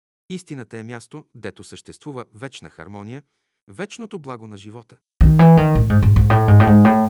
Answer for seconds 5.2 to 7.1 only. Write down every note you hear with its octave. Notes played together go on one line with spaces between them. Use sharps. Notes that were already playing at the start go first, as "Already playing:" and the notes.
D#3
E3
D#3
A2
G#2
G#2
G#2
A2
G#2
A2
G#2
A2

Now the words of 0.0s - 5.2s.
Истината е място, дето съществува вечна хармония, вечното благо на живота.